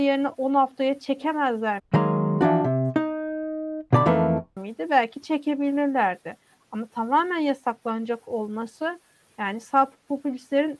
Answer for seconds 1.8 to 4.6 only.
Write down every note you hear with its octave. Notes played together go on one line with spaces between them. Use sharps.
D#3 F#3 G#3 A#3 A#5
E3 F3 D4 F#4
C3
D#4
B2 D3 D5 A#5 B5
F2 E3 A3 A#3 D#4 B4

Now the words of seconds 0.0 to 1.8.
yerine 10 haftaya çekemezler